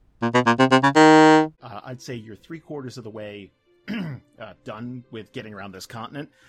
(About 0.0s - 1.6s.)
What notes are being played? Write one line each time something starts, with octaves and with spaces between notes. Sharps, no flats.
A#2
B2
A#2
C3
C3
C#3
D#3